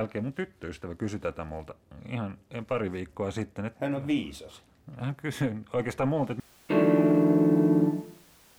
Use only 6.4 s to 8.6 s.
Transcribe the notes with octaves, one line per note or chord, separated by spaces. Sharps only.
D#3 F3 F#3 A3 D4 E4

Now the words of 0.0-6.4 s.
jälkeen? Mun tyttöystävä kysyi tätä multa ihan pari viikkoa sitten. Että Hän on viisas. Hän kysyi oikeastaan muut, että